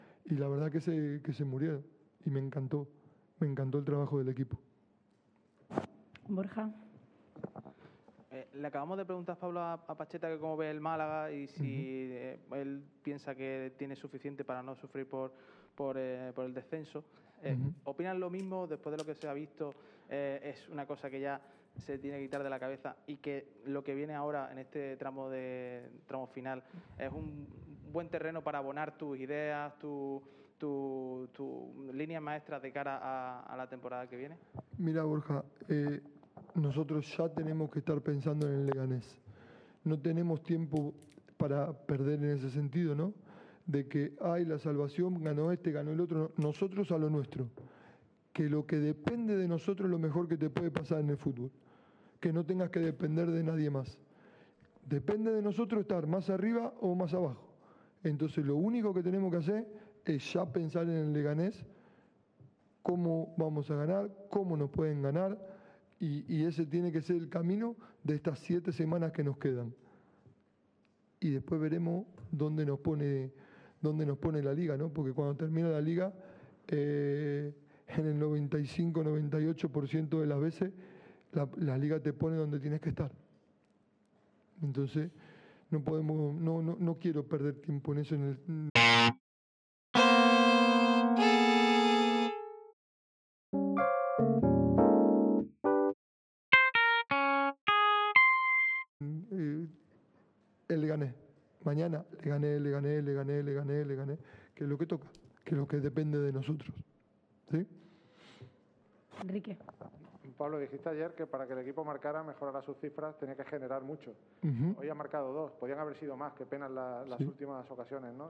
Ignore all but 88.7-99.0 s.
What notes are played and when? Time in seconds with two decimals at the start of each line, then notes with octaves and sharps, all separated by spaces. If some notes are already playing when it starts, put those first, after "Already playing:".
88.76 A#2
89.95 A#3 B3 C5
91.17 G#4 A4
93.53 G3 C#4
93.77 C5 C#5 F5 D6
94.19 C#3 A3 A#3
94.42 E2 A#2 G3 C#4
94.78 G#3 A#3 C#4 D#4 F4 A4
95.64 D4 G4 B4
96.53 C5
96.75 A#4
97.11 C#4
97.68 G#4
98.16 C6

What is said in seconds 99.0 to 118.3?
eh, el gané. Mañana le gané, le gané, le gané, le gané, le gané, que es lo que toca, que lo que depende de nosotros. ¿Sí? Enrique. Pablo, dijiste ayer que para que el equipo marcara, mejorara sus cifras, tenía que generar mucho. Hoy ha marcado dos, podían haber sido más, qué pena la- las Sí. últimas ocasiones, ¿no?